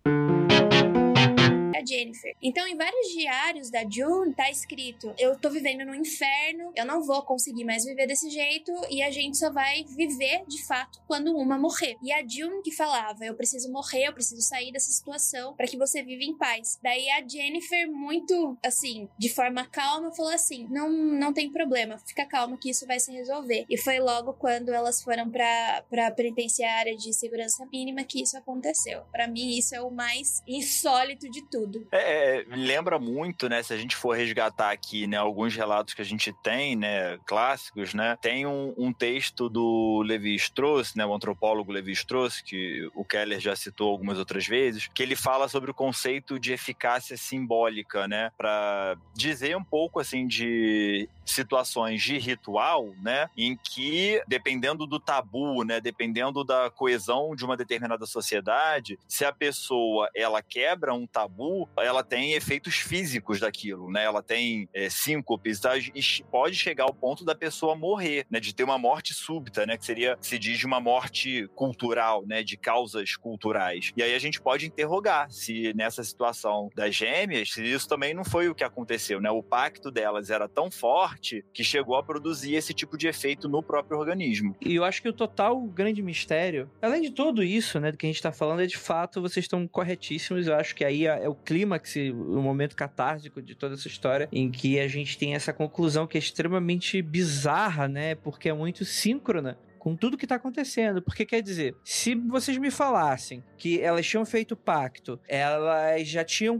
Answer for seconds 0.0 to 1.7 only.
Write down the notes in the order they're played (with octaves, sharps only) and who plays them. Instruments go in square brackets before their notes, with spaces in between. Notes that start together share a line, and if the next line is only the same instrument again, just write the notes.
[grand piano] D3
F3
[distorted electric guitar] C#3 [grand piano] G#3
[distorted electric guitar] C#3 [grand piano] F3
[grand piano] B3
[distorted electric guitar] C3 [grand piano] B3
[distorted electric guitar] C3 [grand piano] F3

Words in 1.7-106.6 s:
a Jennifer. Então, em vários diários da June tá escrito: "Eu tô vivendo no inferno, eu não vou conseguir mais viver desse jeito e a gente só vai viver de fato quando uma morrer. E a June que falava: Eu preciso morrer, eu preciso sair dessa situação para que você viva em paz. Daí a Jennifer, muito assim, de forma calma, falou assim: Não, não tem problema, fica calma que isso vai se resolver. E foi logo quando elas foram pra, pra penitenciária de segurança mínima que isso aconteceu. Para mim, isso é o mais insólito de tudo. É, é, lembra muito, né? Se a gente for resgatar aqui, né, alguns relatos que a gente tem, né, clássicos, né? Tem um, um texto do Levi Strauss, né, o antropólogo Levi Strauss, que o Keller já citou algumas outras vezes, que ele fala sobre o conceito de eficácia simbólica, né, para dizer um pouco assim de situações de ritual, né, em que dependendo do tabu, né, dependendo da coesão de uma determinada sociedade, se a pessoa ela quebra um tabu, ela tem efeitos físicos daquilo, né, ela tem é, síncopes, tá? e pode chegar ao ponto da pessoa morrer, né, de ter uma morte súbita, né, que seria se diz uma morte cultural, né, de causas culturais. E aí a gente pode interrogar se nessa situação das gêmeas, se isso também não foi o que aconteceu, né? O pacto delas era tão forte que chegou a produzir esse tipo de efeito no próprio organismo. E eu acho que o total grande mistério, além de tudo isso, né, do que a gente tá falando, é de fato, vocês estão corretíssimos. Eu acho que aí é, é o clímax, o momento catártico de toda essa história, em que a gente tem essa conclusão que é extremamente bizarra, né? Porque é muito síncrona com tudo que está acontecendo. Porque quer dizer, se vocês me falassem que elas tinham feito pacto, elas já tinham